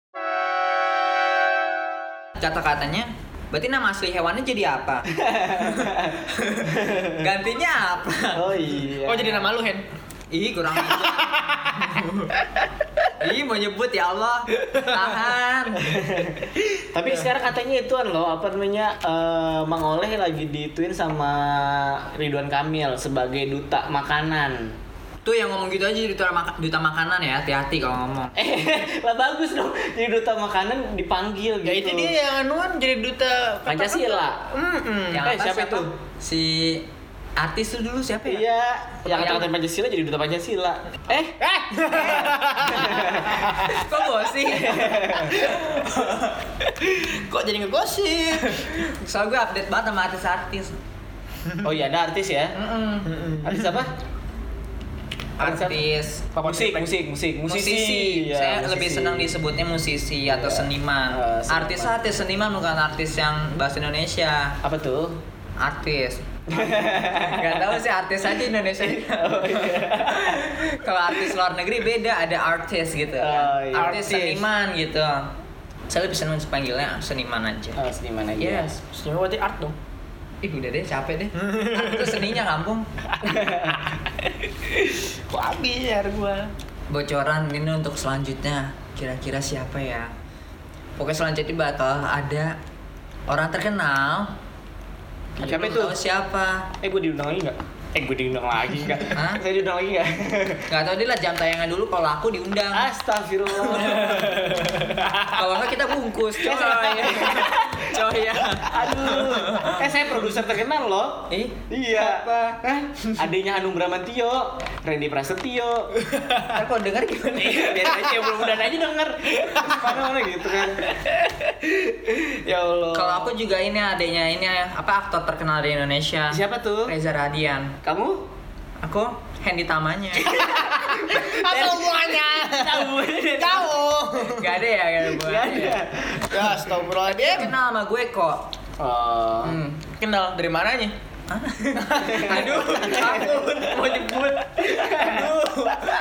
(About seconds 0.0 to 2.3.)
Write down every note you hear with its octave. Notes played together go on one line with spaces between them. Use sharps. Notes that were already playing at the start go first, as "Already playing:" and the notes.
E4 F#4 C#5 E5 F#5 G5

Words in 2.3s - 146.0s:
kata-katanya Berarti nama asli hewannya jadi apa? Gantinya apa? Oh iya. Oh jadi nama lu Hen. Ih kurang. Ih mau nyebut ya Allah. Tahan. Tapi sekarang katanya ituan loh, apa namanya, eh, Mang Oleh lagi dituin sama Ridwan Kamil sebagai duta makanan. Tuh yang ngomong gitu aja duta, maka- duta makanan ya, hati-hati kalau ngomong. Eh, lah bagus dong. Jadi duta makanan dipanggil gitu. Ya itu dia yang anuan jadi duta Pancasila. Hmm. Yang Eh, apa, siapa itu? Si artis tuh dulu siapa ya? Iya, yang Yang- kata Pancasila jadi duta Pancasila. Eh, Eh. Kok bosi? Kok jadi ngegosip? Soalnya gue update banget sama artis-artis. oh iya ada artis ya. Artis apa? Artis Musik, musik, musik, musisi. Iya, Saya musisi. lebih senang disebutnya musisi atau Iya. seniman. Seniman. Artis artis seniman bukan artis yang bahasa Indonesia. Apa tuh? Artis. Gak tahu sih artis aja Indonesia. Oh, iya. Kalau artis luar negeri beda, ada artis gitu. Oh, kan. iya. Artis Artis. seniman gitu. Saya lebih senang panggilnya seniman aja. Oh, seniman aja. Yes. Senyum berarti art dong. Ih udah deh capek deh. Art itu seninya kampung. Kok habis ya gua. bocoran ini untuk selanjutnya kira-kira siapa ya pokoknya selanjutnya bakal ada orang terkenal Siapa itu? tahu siapa Eh, gue diundang lagi nggak? Eh, gue diundang lagi nggak? Hah? Saya diundang lagi nggak? nggak tahu dia lah jam tayangan dulu kalau aku diundang Astagfirullah. kalau nggak kita bungkus coy coy ya Aduh. Eh, saya produser terkenal loh. ih Iya. Siapa? Hah? Adiknya Hanung Bramantio, Randy Prasetyo. ntar kalau denger gimana Biar aja mudah-mudahan aja denger. Mana-mana gitu kan. Ya Allah. kalau aku juga ini adanya ini apa aktor terkenal di Indonesia Siapa tuh? Reza Radian Kamu? aku Hendy Tamanya apa hubungannya? Gak ada ya gak ada Gak ada. Ya, astagfirullahaladzim. kenal sama gue kok Oh. hmm. Kenal dari mananya? Hah? Aduh, takut mau nyebut. Aduh.